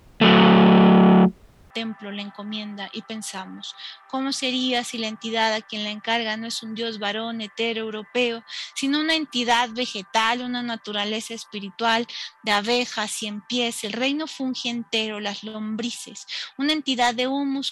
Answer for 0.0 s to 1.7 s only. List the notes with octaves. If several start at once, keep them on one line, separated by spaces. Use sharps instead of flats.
F#3 A3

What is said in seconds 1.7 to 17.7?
templo, la encomienda y pensamos, ¿cómo sería si la entidad a quien la encarga no es un dios varón hetero europeo, sino una entidad vegetal, una naturaleza espiritual de abejas y en pies, el reino funge entero, las lombrices, una entidad de humus